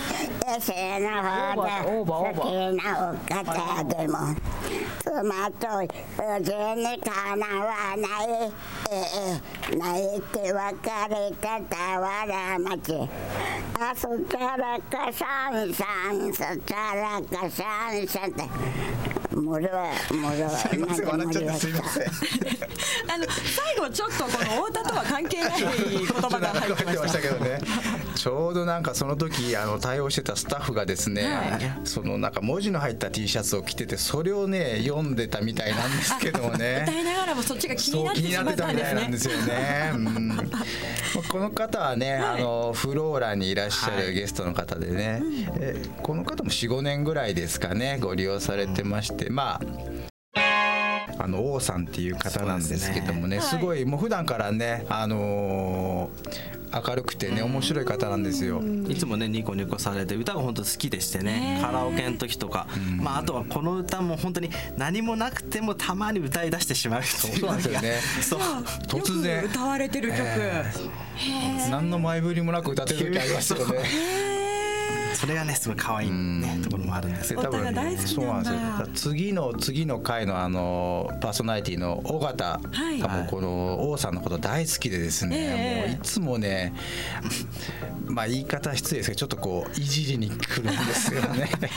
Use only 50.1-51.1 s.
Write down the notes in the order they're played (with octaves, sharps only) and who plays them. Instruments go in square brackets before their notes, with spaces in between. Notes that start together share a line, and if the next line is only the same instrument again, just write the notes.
[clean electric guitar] G#3 F#4 G#4 [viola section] C#5 C6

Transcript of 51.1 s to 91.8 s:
あの王さんっていう方なんですけどもねすそうですね。ごいもう普段からねあのー明るくてね面白い方なんですよ。いつもねニコニコされて歌が本当好きでしてねカラオケの時とか、まああとはこの歌も本当に何もなくてもたまに歌い出してしまうそうなんですよね。そう。突然。歌われてる曲、え何の前振りもなく歌ってる時ありますよね。それがねすごい可愛いねところもあるんですよ。お歌が大好きそうなんだ。なんですよ。次の次の回のあのパーソナリティの尾形、はい。多分この王さんのこと大好きでですね、ええ。もういつもねまあ言い方失礼ですけどちょっとこういじりに来るんですよね。